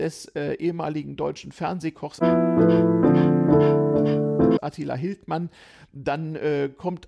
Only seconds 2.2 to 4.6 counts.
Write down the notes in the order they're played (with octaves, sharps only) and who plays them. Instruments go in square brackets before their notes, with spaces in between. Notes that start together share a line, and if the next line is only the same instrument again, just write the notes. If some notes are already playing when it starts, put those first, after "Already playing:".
Already playing: [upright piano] F3 B3 E4
A2 F3 A3 E4 B4
D3 F3 A3 C4
D3 A3 E4 A4
D3 A3 D4
E3 A3 C4 F4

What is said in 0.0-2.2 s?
des äh, ehemaligen deutschen Fernsehkochs